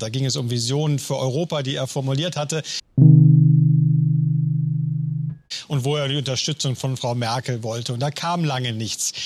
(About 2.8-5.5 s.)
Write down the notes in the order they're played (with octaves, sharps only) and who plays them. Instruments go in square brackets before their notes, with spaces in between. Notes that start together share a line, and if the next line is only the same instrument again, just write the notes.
[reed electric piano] C3 D#3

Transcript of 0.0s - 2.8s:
Da ging es um Visionen für Europa, die er formuliert hatte